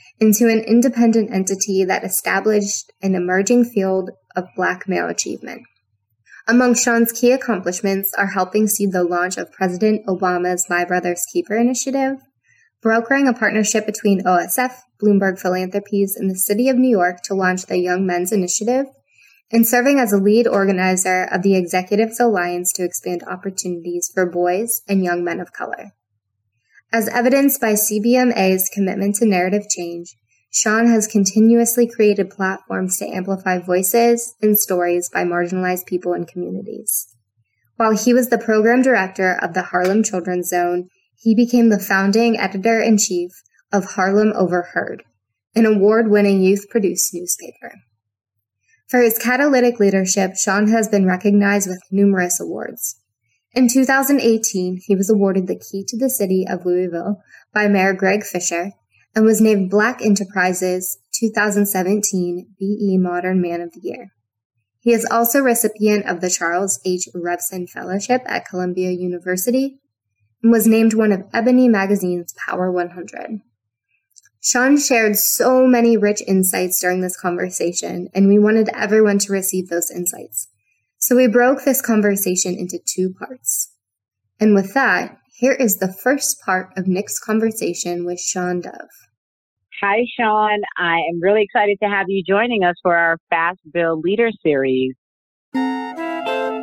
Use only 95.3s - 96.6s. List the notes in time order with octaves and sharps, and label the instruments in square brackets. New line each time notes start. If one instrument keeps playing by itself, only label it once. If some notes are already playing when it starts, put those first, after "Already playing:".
[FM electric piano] C4 G#5 [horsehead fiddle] A4 F#5 [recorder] A#5
[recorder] E4 [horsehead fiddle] E5 F5
[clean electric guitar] A4 [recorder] C5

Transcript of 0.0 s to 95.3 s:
into an independent entity that established an emerging field of Black male achievement. Among Shawn's key accomplishments are helping seed the launch of President Obama's My Brother's Keeper initiative, brokering a partnership between OSF, Bloomberg Philanthropies, and the City of New York to launch the Young Men's Initiative, and serving as a lead organizer of the Executives Alliance to expand opportunities for boys and young men of color. As evidenced by CBMA's commitment to narrative change, Shawn has continuously created platforms to amplify voices and stories by marginalized people and communities. While he was the program director of the Harlem Children's Zone, he became the founding editor in chief of Harlem Overheard, an award winning youth produced newspaper. For his catalytic leadership, Shawn has been recognized with numerous awards. In 2018, he was awarded the Key to the City of Louisville by Mayor Greg Fisher and was named Black Enterprise's 2017 BE Modern Man of the Year. He is also recipient of the Charles H. Revson Fellowship at Columbia University was named one of Ebony Magazine's Power 100. Shawn shared so many rich insights during this conversation, and we wanted everyone to receive those insights. So we broke this conversation into two parts. And with that, here is the first part of Nicole's conversation with Shawn Dove. Hi, Shawn. I am really excited to have you joining us for our Fast Build Leader series.